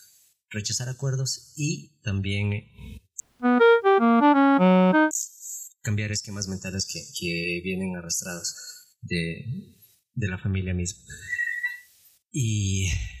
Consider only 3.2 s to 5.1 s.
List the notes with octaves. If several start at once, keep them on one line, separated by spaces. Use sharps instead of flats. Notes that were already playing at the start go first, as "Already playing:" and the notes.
B3
A#4
G4
A#3
D4
C#4
F#3
D#4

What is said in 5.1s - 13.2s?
cambiar esquemas mentales que, que vienen arrastrados de, de, la familia misma. Y